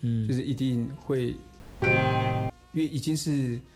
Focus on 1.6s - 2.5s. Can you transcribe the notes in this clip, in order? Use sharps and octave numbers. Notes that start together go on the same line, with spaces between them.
A2 C3 D#3 F#3 C4 G4 D7